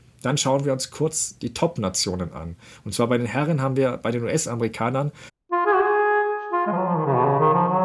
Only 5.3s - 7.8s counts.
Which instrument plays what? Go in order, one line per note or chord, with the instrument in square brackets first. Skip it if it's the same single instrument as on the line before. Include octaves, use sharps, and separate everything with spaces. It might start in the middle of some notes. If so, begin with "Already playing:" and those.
[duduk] F4
G#4
F#4
G#4
F4
G#3
F3
F#3
F3
D#3
C#3
B2
C#3
D#3
F3
F#3